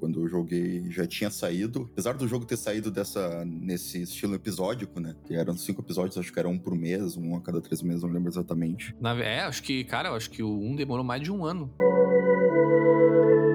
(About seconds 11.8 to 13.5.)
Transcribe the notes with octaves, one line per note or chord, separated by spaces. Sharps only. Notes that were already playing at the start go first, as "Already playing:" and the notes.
Already playing: C#2 C#3 F#3 B4
D3 A3 E4
A4